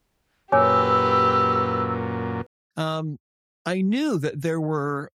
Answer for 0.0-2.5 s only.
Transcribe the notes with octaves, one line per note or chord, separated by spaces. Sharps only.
F#2 A#2 G4 B4 C#5 G#5 D6 E6